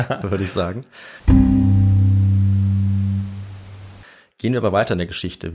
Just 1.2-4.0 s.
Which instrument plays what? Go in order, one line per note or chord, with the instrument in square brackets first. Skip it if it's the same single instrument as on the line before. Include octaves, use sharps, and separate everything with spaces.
[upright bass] G2 C4